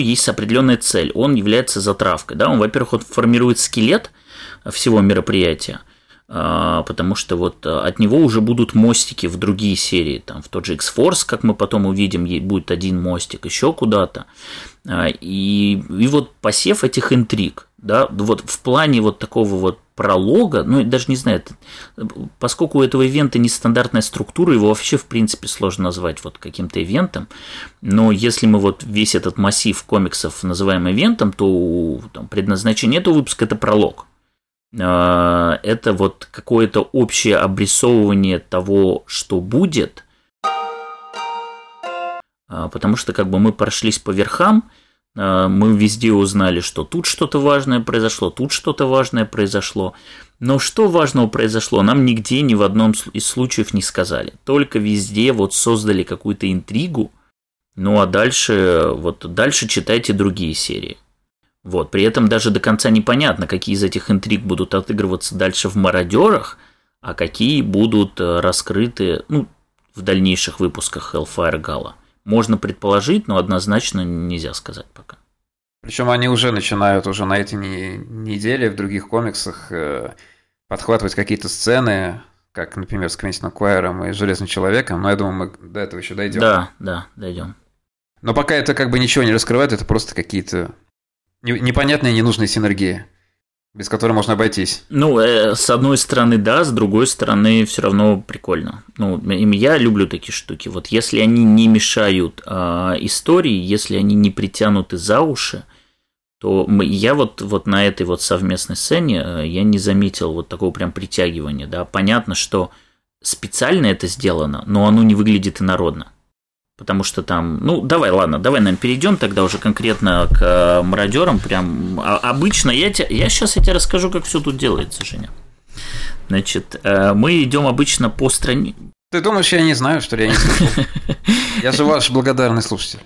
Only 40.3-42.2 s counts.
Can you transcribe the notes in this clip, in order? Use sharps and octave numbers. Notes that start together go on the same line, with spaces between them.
A#4 G5 D#6
A#4 G5 A#5 D#6
F4 C5 F5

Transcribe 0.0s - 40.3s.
есть определенная цель. Он является затравкой, да. Он, во-первых, он формирует скелет всего мероприятия, э, потому что вот от него уже будут мостики в другие серии, там в тот же X-Force, как мы потом увидим, будет один мостик еще куда-то. Э, и, и вот посев этих интриг, да, вот в плане вот такого вот пролога, ну, даже не знаю, поскольку у этого ивента нестандартная структура, его вообще, в принципе, сложно назвать вот каким-то ивентом, но если мы вот весь этот массив комиксов называем ивентом, то там, предназначение этого выпуска– это пролог. это вот какое-то общее обрисовывание того, что будет,